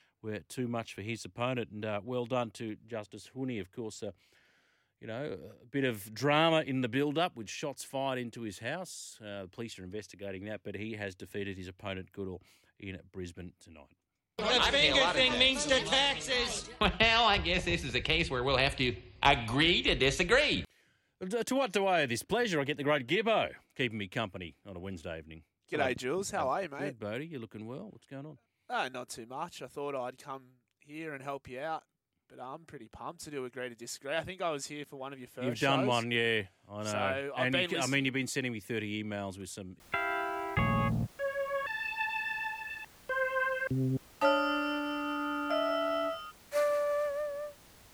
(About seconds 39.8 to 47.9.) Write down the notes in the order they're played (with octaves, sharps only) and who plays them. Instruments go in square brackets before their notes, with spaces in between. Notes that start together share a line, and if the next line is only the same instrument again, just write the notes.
[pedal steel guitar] E4 G4 F5
[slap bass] D#1 A#1 A3 [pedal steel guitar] G#4 C#5
[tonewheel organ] C#5
A5
C5
C3
[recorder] D4 [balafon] C#5 E5 A5 [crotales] D#6 F6
[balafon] D#5 [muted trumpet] E5 [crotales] F6
[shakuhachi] D5